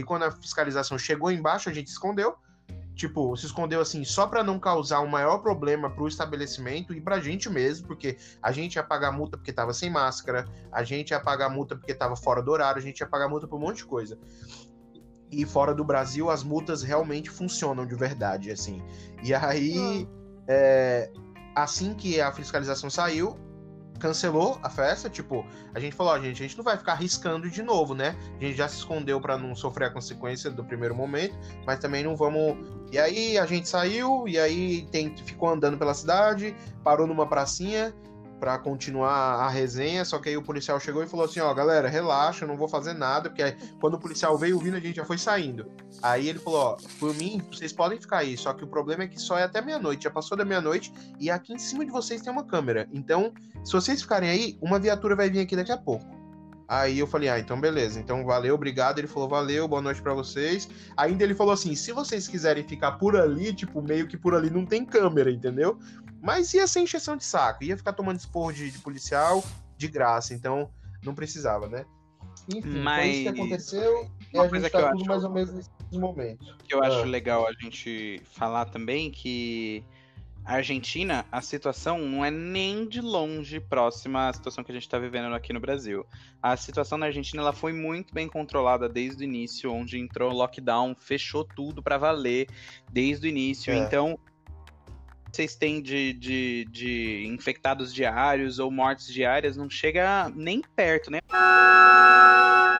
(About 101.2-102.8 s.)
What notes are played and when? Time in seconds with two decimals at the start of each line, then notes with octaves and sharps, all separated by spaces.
101.33 F#4 G#5 E6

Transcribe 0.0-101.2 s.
E quando a fiscalização chegou embaixo, a gente escondeu. Tipo, se escondeu assim, só pra não causar um maior problema pro estabelecimento e pra gente mesmo, porque a gente ia pagar multa porque tava sem máscara, a gente ia pagar multa porque tava fora do horário, a gente ia pagar multa por um monte de coisa. E fora do Brasil, as multas realmente funcionam de verdade, assim. E aí, é, assim que a fiscalização saiu, cancelou a festa, tipo, a gente falou, ó, gente, a gente não vai ficar arriscando de novo, né? A gente já se escondeu pra não sofrer a consequência do primeiro momento, mas também não vamos. E aí a gente saiu, e aí tem, ficou andando pela cidade, parou numa pracinha pra continuar a resenha, só que aí o policial chegou e falou assim, ó, galera, relaxa, eu não vou fazer nada, porque aí, quando o policial veio vindo, a gente já foi saindo. Aí ele falou, ó, por mim, vocês podem ficar aí, só que o problema é que só é até meia-noite, já passou da meia-noite, e aqui em cima de vocês tem uma câmera. Então, se vocês ficarem aí, uma viatura vai vir aqui daqui a pouco. Aí eu falei, ah, então beleza, então valeu, obrigado. Ele falou, valeu, boa noite pra vocês. Ainda ele falou assim: se vocês quiserem ficar por ali, tipo, meio que por ali não tem câmera, entendeu? Mas ia ser encheção de saco, ia ficar tomando esporro de, de policial de graça, então não precisava, né? Enfim, Mas- foi isso que aconteceu e Uma a coisa gente que eu tá tudo acho- mais ou menos nesses momentos. que eu acho Ah. legal a gente falar também que a Argentina, a situação não é nem de longe próxima à situação que a gente está vivendo aqui no Brasil. A situação na Argentina ela foi muito bem controlada desde o início, onde entrou o lockdown, fechou tudo para valer desde o início. É. Então, vocês têm de, de, de infectados diários ou mortes diárias, não chega nem perto, nem